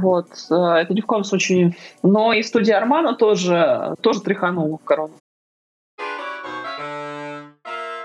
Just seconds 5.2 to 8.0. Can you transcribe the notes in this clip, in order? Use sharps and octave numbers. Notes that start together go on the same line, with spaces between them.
D4 F4 G4 G#4 B4
C#4 E4 F#4 G4 C#5 D5
D#2 B2 C5 C#5
C#4 E5 F5
D3
A#3 F4 E5